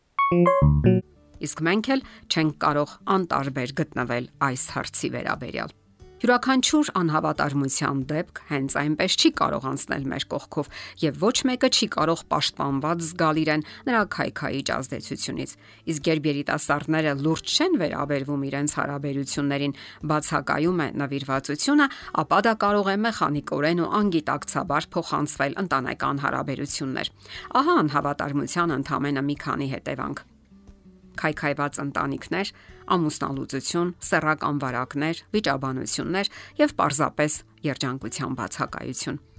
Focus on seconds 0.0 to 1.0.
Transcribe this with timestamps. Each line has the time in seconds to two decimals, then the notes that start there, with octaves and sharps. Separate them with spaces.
0.19 C#6
0.32 F3
0.46 C#5 C6
0.62 D2
0.84 A#2 F#3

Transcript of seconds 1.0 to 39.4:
Իսկ մենք էլ չենք կարող անտարբեր գտնվել այս հարցի վերաբերյալ։ Յուրաքանչյուր անհավատարմության դեպք հենց այնպես չի կարող անցնել մեր կողքով եւ ոչ մեկը չի կարող պաշտպանված զգալ իրեն նրա քայքայիչ ազդեցությունից։ Իսկ երբ երիտասարդները լուրջ չեն վերաբերվում իրենց հարաբերություններին, բացակայում է նվիրվածությունը, ապա դա կարող է մեխանիկորեն ու անգիտակցաբար փոխանցվել ընտանեկան հարաբերություններ։ Ահա անհավատարմության ընդհանրապես մի քանի հետևանք քայքայված ընտանիքներ, ամուսնալուծություն, սեռական վարակներ, վիճաբանություններ եւ պարզապես երջանկության բացակայություն